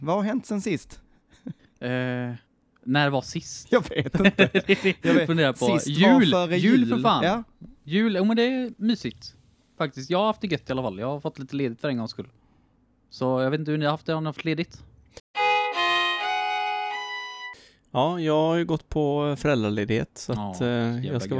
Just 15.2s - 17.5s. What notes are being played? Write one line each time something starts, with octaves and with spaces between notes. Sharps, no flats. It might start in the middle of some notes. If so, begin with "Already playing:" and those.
G#4 B4
F4 D#5
G#4 F#5
B5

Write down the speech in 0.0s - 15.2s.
Vad har hänt sen sist? Eh, när var sist? Jag vet inte. Jag vet. Funderar på. Sist var jul! före jul för fan! Ja. Jul, jo men det är mysigt. Faktiskt. Jag har haft det gött i alla fall. Jag har fått lite ledigt för en gångs skull. Så jag vet inte hur ni har haft det, har ni haft ledigt?